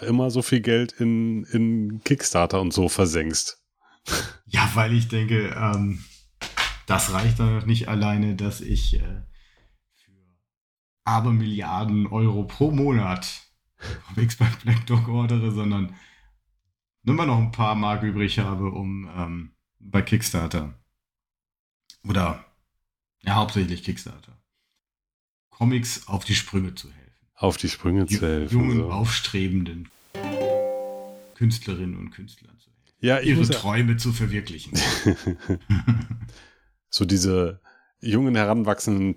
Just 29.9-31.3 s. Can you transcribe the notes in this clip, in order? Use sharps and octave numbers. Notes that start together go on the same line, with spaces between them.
G3
D4
C5
G4
G3